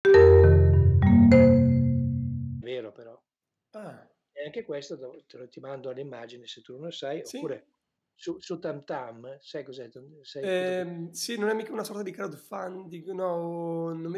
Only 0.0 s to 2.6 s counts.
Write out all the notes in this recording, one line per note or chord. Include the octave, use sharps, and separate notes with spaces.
G4
F2 A#4
C3 D#3
G2
G3 A#3
C3 C5